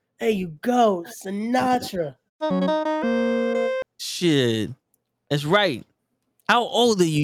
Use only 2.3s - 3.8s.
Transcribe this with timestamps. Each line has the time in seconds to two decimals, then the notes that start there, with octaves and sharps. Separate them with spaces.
2.42 D#4
2.50 F#3 C#4
2.61 C#4
2.68 D#4
2.85 D#4
3.03 A#3 C5
3.55 C5